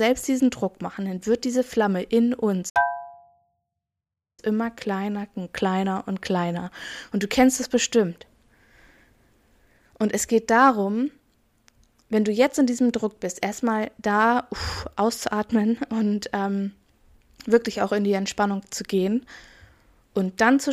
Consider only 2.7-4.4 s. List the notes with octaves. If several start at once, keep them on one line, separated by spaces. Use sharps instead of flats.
F5 G#5 B5 G6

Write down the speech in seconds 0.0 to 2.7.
selbst diesen Druck machen, dann wird diese Flamme in uns